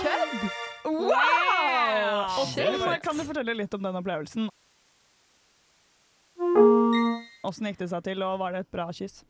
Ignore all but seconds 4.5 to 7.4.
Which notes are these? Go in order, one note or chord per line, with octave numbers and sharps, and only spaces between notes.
F4
A#3 G#4
A#6 C7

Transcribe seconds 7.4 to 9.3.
Åssen gikk det seg til, og var det et bra kyss?